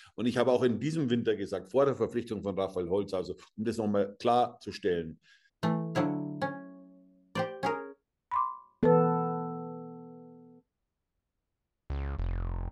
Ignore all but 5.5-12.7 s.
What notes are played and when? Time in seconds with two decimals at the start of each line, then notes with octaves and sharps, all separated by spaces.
5.63 E3 A3
5.95 D3 F#3 E4 F5
6.42 C#4
7.35 G4 C5 D5
7.63 C#4 G#4 A#4
8.32 B5 C6 D6
8.83 E3 B3 A4 B4
11.90 C#2
12.19 F1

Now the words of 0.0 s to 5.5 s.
und ich habe auch in diesem Winter gesagt, vor der Verpflichtung von Raphael Holz, also um das nochmal klarzustellen,